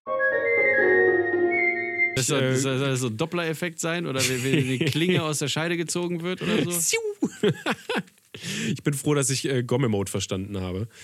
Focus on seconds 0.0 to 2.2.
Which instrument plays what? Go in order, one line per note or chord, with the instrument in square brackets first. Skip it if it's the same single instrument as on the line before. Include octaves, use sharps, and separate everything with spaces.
[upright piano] C5 D#5 [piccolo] C#6
[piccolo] G#6
[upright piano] A#4 C#5 [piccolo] A#6
[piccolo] C7
[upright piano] G#4 C5 [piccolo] C7
[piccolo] A#6
G#6
[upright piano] G#4
[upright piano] F#4 A#4 [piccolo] A#6
[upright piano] F4 G#4
F4
[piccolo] C#7
C7
A#6
C7